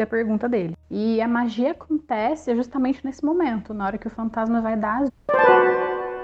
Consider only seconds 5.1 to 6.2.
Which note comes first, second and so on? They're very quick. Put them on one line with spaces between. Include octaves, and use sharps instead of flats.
D5 C5 A5 B4 F#4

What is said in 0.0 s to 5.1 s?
a pergunta dele. E a magia acontece justamente nesse momento, na hora que o fantasma vai dar as